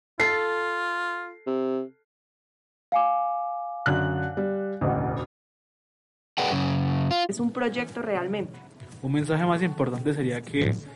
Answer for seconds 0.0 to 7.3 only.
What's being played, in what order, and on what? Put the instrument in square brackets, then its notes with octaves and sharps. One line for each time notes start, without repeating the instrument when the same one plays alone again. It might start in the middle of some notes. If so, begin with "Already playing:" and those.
[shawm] F4 [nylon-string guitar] A4 [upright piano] C7
[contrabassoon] C3
[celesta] F5 G#5 D6
[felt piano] F#2 D3 F#6
G3
E1 A1 D2
[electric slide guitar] G#4 B4 D5 F#5 G5
F#2 C#3
F4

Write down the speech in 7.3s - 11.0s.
es un proyecto realmente. Un mensaje más importante sería que,